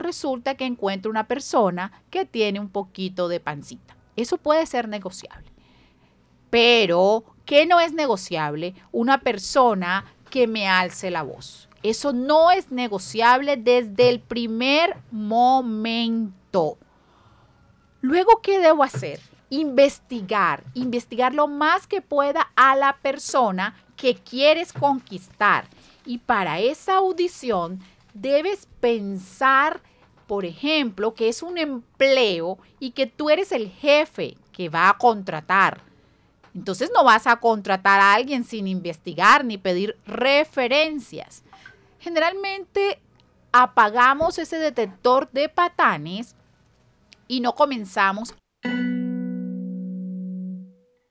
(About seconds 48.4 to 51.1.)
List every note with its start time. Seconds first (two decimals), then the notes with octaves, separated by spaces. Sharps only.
48.65 F#3 B3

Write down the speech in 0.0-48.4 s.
resulta que encuentro una persona que tiene un poquito de pancita. Eso puede ser negociable. Pero, ¿qué no es negociable? Una persona que me alce la voz. Eso no es negociable desde el primer momento. Luego, ¿qué debo hacer? investigar, investigar lo más que pueda a la persona que quieres conquistar. Y para esa audición debes pensar, por ejemplo, que es un empleo y que tú eres el jefe que va a contratar. Entonces no vas a contratar a alguien sin investigar ni pedir referencias. Generalmente apagamos ese detector de patanes y no comenzamos